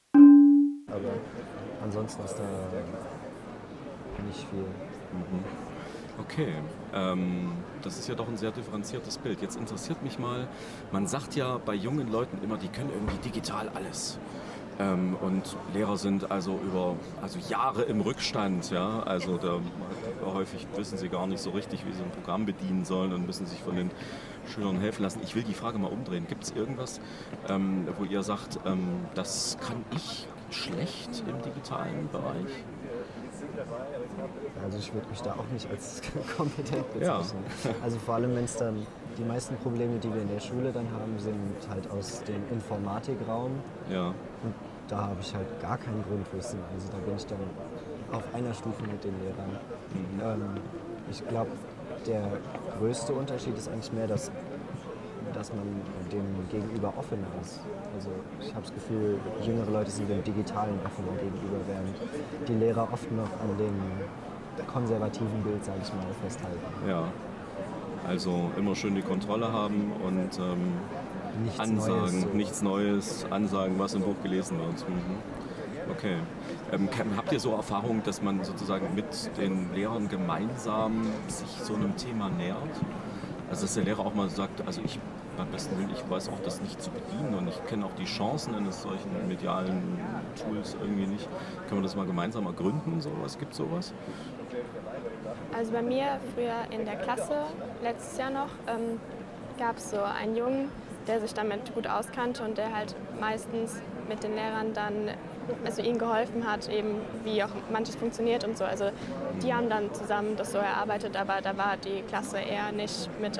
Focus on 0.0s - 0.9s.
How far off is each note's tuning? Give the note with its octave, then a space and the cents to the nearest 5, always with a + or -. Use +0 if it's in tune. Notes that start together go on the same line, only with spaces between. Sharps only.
D4 -45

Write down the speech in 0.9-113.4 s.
aber ansonsten ist da nicht viel. Okay, ähm, das ist ja doch ein sehr differenziertes Bild. Jetzt interessiert mich mal, man sagt ja bei jungen Leuten immer, die können irgendwie digital alles. Ähm, und Lehrer sind also über also Jahre im Rückstand. Ja? Also da, häufig wissen sie gar nicht so richtig, wie sie ein Programm bedienen sollen und müssen sich von den Schülern helfen lassen. Ich will die Frage mal umdrehen. Gibt es irgendwas, ähm, wo ihr sagt, ähm, das kann ich schlecht im digitalen Bereich? Also ich würde mich da auch nicht als kompetent Ja. bezeichnen. Also vor allem, wenn es dann, die meisten Probleme, die wir in der Schule dann haben, sind halt aus dem Informatikraum Ja. und da habe ich halt gar kein Grundwissen. Also da bin ich dann auf einer Stufe mit den Lehrern. Ähm, ich glaube, der größte Unterschied ist eigentlich mehr, dass, dass man dem Gegenüber offener ist. Also ich habe das Gefühl, jüngere Leute sind dem Digitalen offener gegenüber, während die Lehrer oft noch an dem konservativen Bild, sage ich mal, festhalten. Ja. Also immer schön die Kontrolle haben und ähm, Nichts Ansagen, Neues, so. nichts Neues, Ansagen, was im Buch gelesen wird. Mhm. Okay. Ähm, habt ihr so Erfahrung, dass man sozusagen mit den Lehrern gemeinsam sich so einem Thema nähert? Also dass der Lehrer auch mal sagt, also ich beim besten Willen, ich weiß auch das nicht zu bedienen und ich kenne auch die Chancen eines solchen medialen Tools irgendwie nicht. Können wir das mal gemeinsam ergründen? Sowas? Gibt sowas? Also bei mir früher in der Klasse, letztes Jahr noch, ähm, gab es so einen Jungen, der sich damit gut auskannte und der halt meistens mit den Lehrern dann, also ihnen geholfen hat, eben wie auch manches funktioniert und so. Also die haben dann zusammen das so erarbeitet, aber da war die Klasse eher nicht mit